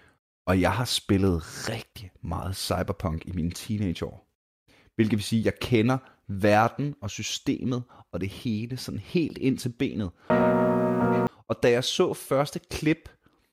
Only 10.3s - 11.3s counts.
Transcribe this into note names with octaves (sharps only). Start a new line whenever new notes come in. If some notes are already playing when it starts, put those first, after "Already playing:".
Already playing: B2 F#3 A#3 D#5
D#5
B2 F#3 A#3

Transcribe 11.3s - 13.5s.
Og da jeg så første klip